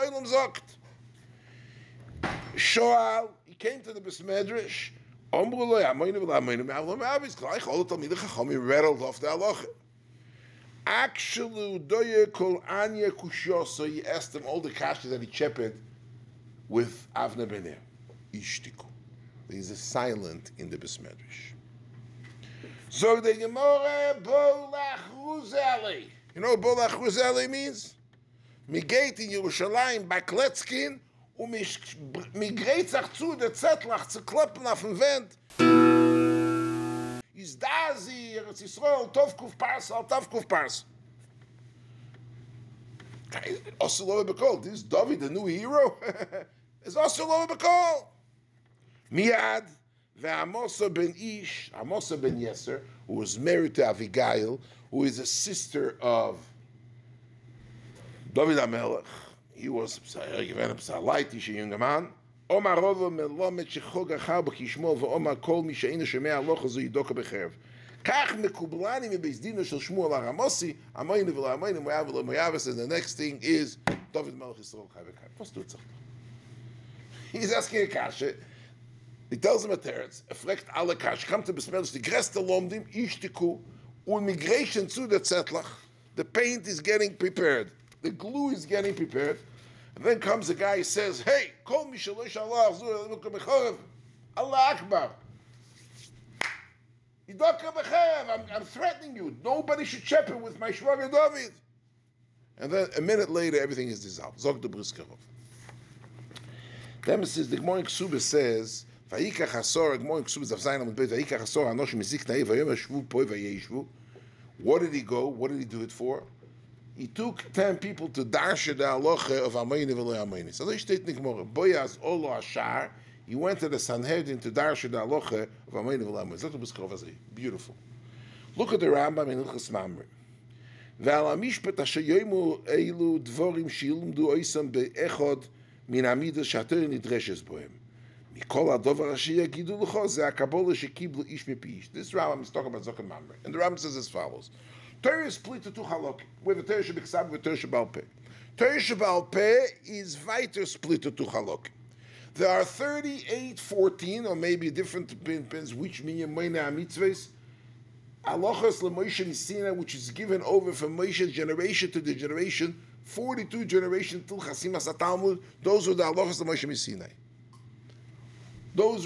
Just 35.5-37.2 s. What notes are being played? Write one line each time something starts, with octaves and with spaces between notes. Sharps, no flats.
B2 E4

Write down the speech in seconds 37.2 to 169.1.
Is da sie, Eretz Yisrael, Tovkuf Pars, Al Tovkuf Pars. Also Lowe Bekol. This is David, the new hero, is also Lowe Bekol. Miad, Amosa ben Ish, Amosa ben Yeser, who was married to Avigail, who is a sister of David HaMelech. He was given him Salaiti, a young man. Omar Rova מלומד שחוג אחר בכשמו ואומר כל מי שאינו שומע הלוך הזו ידוקה בחרב. Kach mekublani mebezdino shel Shmuel Aramosi, amayinu v'la amayinu moyav v'la moyavis, and the next thing is, David Melech Yisrael Chai V'chai. What's doing something? He's asking a kasha. He tells him a teretz, efflect alle kasha, come to Besmelish, the greste lomdim, ishtiku, un migration to the tzetlach, the paint is getting prepared, the glue is getting prepared, and then comes a guy, he says, hey, kol mishalosh Allah, Allah Akbar, I'm, I'm threatening you. Nobody should shepherd with my Shvaga David. And then a minute later, everything is dissolved. Zog the Briskerov. Then says, the Gemara Ksuba says, Hasor, Gemara Ksuba Zav Zayin Amud Beit, Vayikach Hasor, Anosh Mizik Na'i, Vayom Yashvu Poi Vayeshvu. What did he go? What did he do it for? He took ten people to darsha the halacha of Amayni v'lo Amayni. So they state in the Gemara, Boyaz Olo Ashar, he went to the Sanhedrin to darsha the halacha of Amayni v'lo Amayni. Zot B'skov Beautiful. Look at the Rambam in Ilchas Mamre. ועל המשפט אשר יאמרו אילו דבורים שילמדו אויסם באחד מן המידע שהתורה נדרשת בהם. מכל הדובר אשר יגידו לך, זה הקבולה שקיבלו איש מפי איש. This Rambam is talking about Zokan Mamre. And the Rambam says as follows. Torah is split into two halakim. We have a Torah Shebiksav and a Torah Shebal Peh. Torah Shebal Peh is weiter split into two halakim. There are 38, 14, or maybe different depends which minyan meina mitzvahs, Halachas LeMoshe Misina, which is given over from Moshe's generation to the generation, 42 generation till Chasimas Talmud, those were the Halachas LeMoshe Misina. Those